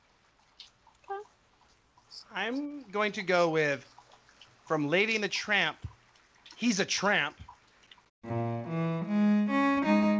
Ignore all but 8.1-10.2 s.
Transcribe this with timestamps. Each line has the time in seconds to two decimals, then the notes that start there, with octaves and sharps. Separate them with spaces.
8.25 A#2
8.69 E3
9.05 G#3
9.51 C#4
9.85 G#3 D#4